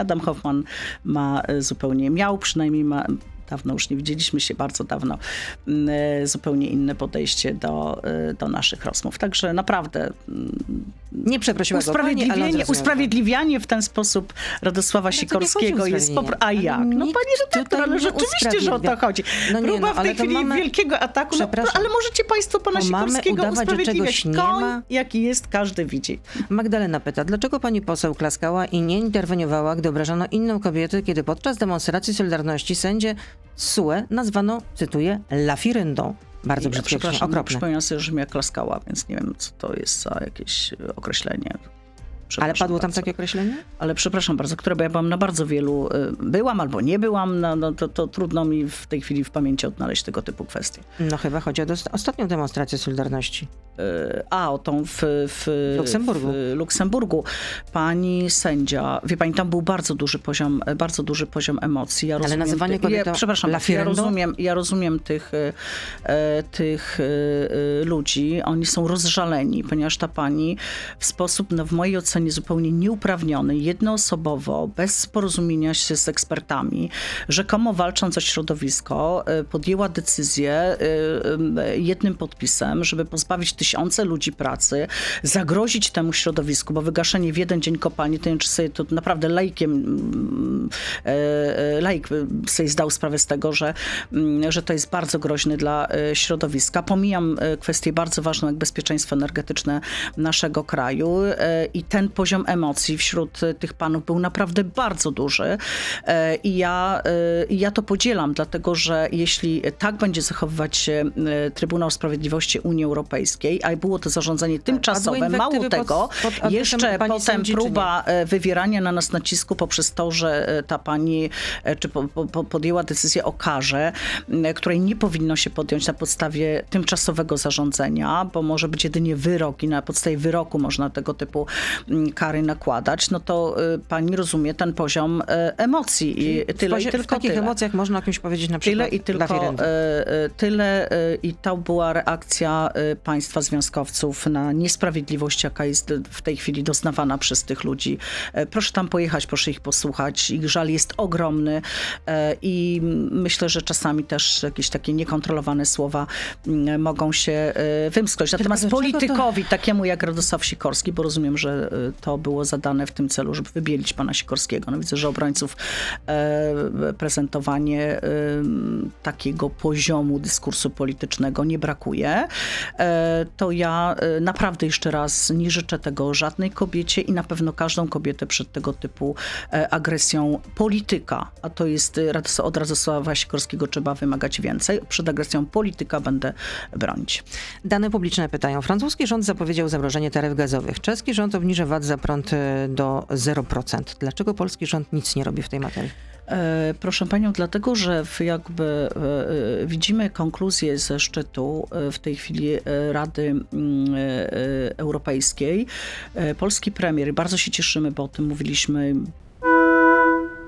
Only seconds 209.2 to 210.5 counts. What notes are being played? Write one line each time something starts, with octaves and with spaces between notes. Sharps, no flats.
E4 B4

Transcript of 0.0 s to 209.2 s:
Adam Hoffman ma e, zupełnie, miał przynajmniej ma, dawno już nie widzieliśmy się, bardzo dawno, mm, e, zupełnie inne podejście do, e, do naszych rozmów. Także naprawdę mm, Nie przeprosiła go pani, zrozumiał. usprawiedliwianie w ten sposób Radosława nie Sikorskiego jest po pro- A jak? No nikt pani redaktor, ale rzeczywiście, że o to chodzi. No nie, Próba no, w tej chwili mamy- wielkiego ataku, no, ale możecie państwo pana To Sikorskiego udawać, usprawiedliwiać. Koń, ma? jaki jest, każdy widzi. Magdalena pyta, dlaczego pani poseł klaskała i nie interweniowała, gdy obrażano inną kobietę, kiedy podczas demonstracji Solidarności sędzie SUE nazwano, cytuję, lafiryndą. Bardzo brzydkie, Przepraszam, okropne. przypominam sobie, że mnie klaskała, więc nie wiem, co to jest za jakieś określenie. Ale padło tam bardzo. takie określenie? Ale przepraszam bardzo, które, bo ja byłam na bardzo wielu, y, byłam albo nie byłam, no, no to, to trudno mi w tej chwili w pamięci odnaleźć tego typu kwestie. No chyba chodzi o ostatnią demonstrację Solidarności. Y, A, o tą w, w Luksemburgu. W Luksemburgu. Pani sędzia, wie pani, tam był bardzo duży poziom, bardzo duży poziom emocji. Ja Ale rozumiem nazywanie ty- ja, Przepraszam, ja rozumiem, ja rozumiem tych, y, tych y, y, ludzi. Oni są rozżaleni, ponieważ ta pani w sposób, no, w mojej ocenie, zupełnie nieuprawniony, jednoosobowo, bez porozumienia się z ekspertami, rzekomo walcząc o środowisko, y, podjęła decyzję y, y, jednym podpisem, żeby pozbawić tysiące ludzi pracy, zagrozić temu środowisku, bo wygaszenie w jeden dzień kopalni, to sobie to naprawdę lajkiem, mm, laik sobie zdał sprawę z tego, że, mm, że to jest bardzo groźne dla środowiska. Pomijam e, kwestię bardzo ważną, jak bezpieczeństwo energetyczne naszego kraju i ten poziom emocji wśród e, tych panów był naprawdę bardzo duży. E, i ja, e, ja to podzielam, dlatego że jeśli tak będzie zachowywać się Trybunał Sprawiedliwości Unii Europejskiej, a było to zarządzenie tymczasowe, mało tego, pod, pod jeszcze potem próba wywierania na nas nacisku poprzez to, że ta pani czy po, po, podjęła decyzję o karze, której nie powinno się podjąć na podstawie tymczasowego zarządzenia, bo może być jedynie wyrok i na podstawie wyroku można tego typu kary nakładać, no to y, pani rozumie ten poziom e, emocji i tyle w, i tylko w takich tyle. emocjach można o kimś powiedzieć na przykład Tyle i tylko e, e, tyle i to była reakcja państwa związkowców na niesprawiedliwość, jaka jest w tej chwili doznawana przez tych ludzi. Proszę tam pojechać, proszę ich posłuchać. Ich żal jest ogromny i myślę, że czasami też jakieś takie niekontrolowane słowa mm, mogą się wymsknąć. Natomiast politykowi, to... takiemu jak Radosław Sikorski, bo rozumiem, że to było zadane w tym celu, żeby wybielić pana Sikorskiego. No widzę, że obrońców e, prezentowanie e, takiego poziomu dyskursu politycznego nie brakuje. E, to ja naprawdę jeszcze raz nie życzę tego żadnej kobiecie i na pewno każdą kobietę przed tego typu agresją polityka, a to jest od Radosława Sikorskiego trzeba wymagać więcej. Przed agresją polityka będę bronić. Dane publiczne pytają. Francuski rząd zapowiedział zamrożenie taryf gazowych. Czeski rząd obniży VAT za prąd do 0%. Dlaczego polski rząd nic nie robi w tej materii? E, proszę panią, dlatego, że jakby e, e, widzimy konkluzję ze szczytu w tej chwili Rady mm, Europejskiej. Polski premier, bardzo się cieszymy, bo o tym mówiliśmy,